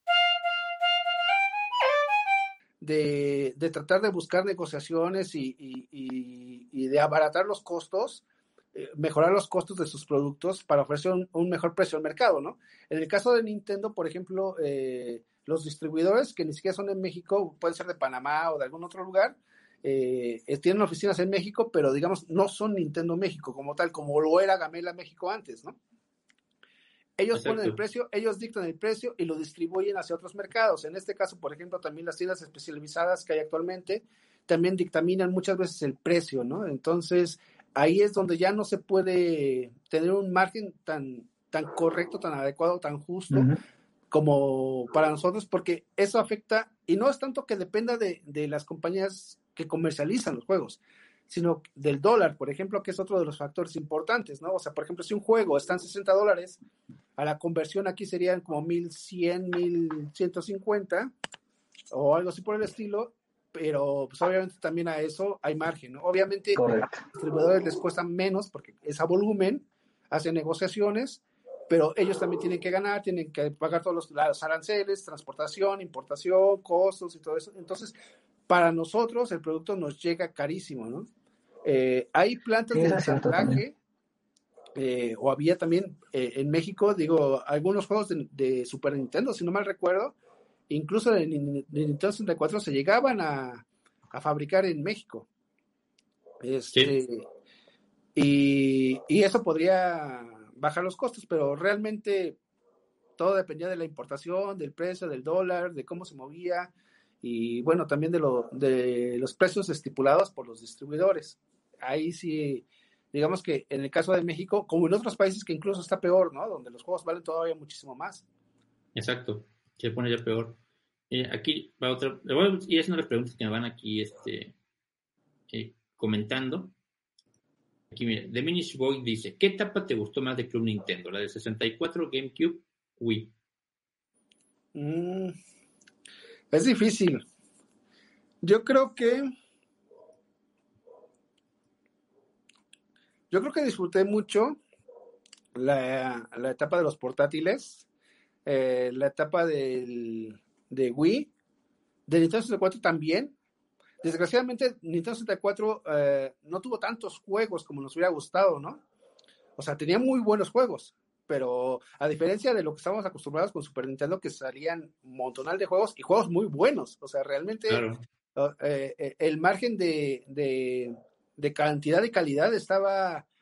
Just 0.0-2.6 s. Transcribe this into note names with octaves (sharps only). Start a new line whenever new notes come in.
F5
F5
F5
F5
F5
G5
G#5
B5
C5
D5
G#5
G5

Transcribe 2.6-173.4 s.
de, tratar de buscar negociaciones y, y de abaratar los costos eh, mejorar los costos de sus productos para ofrecer un, mejor precio al mercado, ¿no? En el caso de Nintendo, por ejemplo, eh, los distribuidores que ni siquiera son en México, pueden ser de Panamá o de algún otro lugar, eh, tienen oficinas en México, pero digamos, no son Nintendo México como tal, como lo era Gamela México antes, ¿no? Ellos ponen el precio, ellos dictan el precio y lo distribuyen hacia otros mercados. En este caso, por ejemplo, también las tiendas especializadas que hay actualmente también dictaminan muchas veces el precio, ¿no? Entonces, ahí es donde ya no se puede tener un margen tan, tan correcto, tan adecuado, tan justo como para nosotros, porque eso afecta, y no es tanto que dependa de, las compañías que comercializan los juegos, sino del dólar, por ejemplo, que es otro de los factores importantes, ¿no? O sea, por ejemplo, si un juego está en 60 dólares, a la conversión aquí serían como 1100, 1150 o algo así por el estilo, pero pues obviamente también a eso hay margen, ¿no? Obviamente a los distribuidores les cuesta menos porque es a volumen, hacen negociaciones, pero ellos también tienen que ganar, tienen que pagar todos los, aranceles, transportación, importación, costos y todo eso. Entonces, para nosotros el producto nos llega carísimo, ¿no? Eh, hay plantas de ensamblaje, eh, o había también eh, en México, digo, algunos juegos de, Super Nintendo, si no mal recuerdo, incluso de, Nintendo 64 se llegaban a, fabricar en México. Este, y, eso podría bajar los costos, pero realmente todo dependía de la importación, del precio, del dólar, de cómo se movía y bueno, también de, lo, de los precios estipulados por los distribuidores. Ahí sí, digamos que en el caso de México, como en otros países que incluso está peor, ¿no? Donde los juegos valen todavía muchísimo más. Exacto se pone ya peor. Eh, aquí va otra, le voy a ir haciendo las preguntas que me van aquí este, eh, comentando. Aquí mira, The Minish Boy dice, ¿qué etapa te gustó más de Club Nintendo? ¿La de 64, GameCube, Wii? Mm, es difícil. Yo creo que... Yo creo que disfruté mucho la, la etapa de los portátiles eh, la etapa del, de Wii, de Nintendo 64 también. Desgraciadamente, Nintendo 64 eh, no tuvo tantos juegos como nos hubiera gustado, ¿no? O sea, tenía muy buenos juegos, pero a diferencia de lo que estábamos acostumbrados con Super Nintendo, que salían un montonal de juegos y juegos muy buenos. O sea, realmente eh, el margen de, de, de, cantidad y calidad estaba